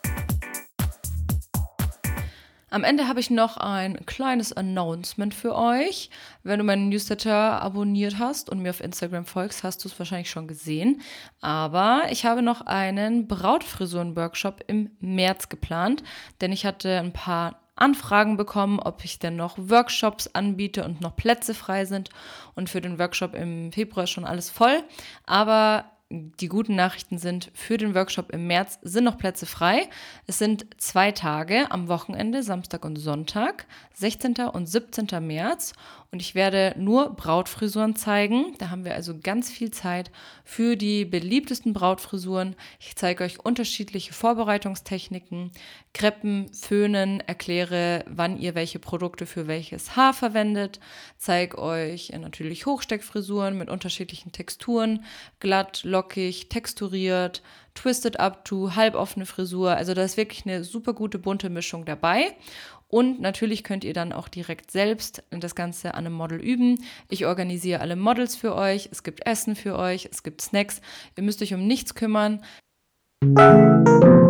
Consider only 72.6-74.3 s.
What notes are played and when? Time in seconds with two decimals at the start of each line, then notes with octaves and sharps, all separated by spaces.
73.22 C#3
73.36 G#4 E5 F#5
73.49 E3 A3
73.86 A#4
74.02 F2 B2 C5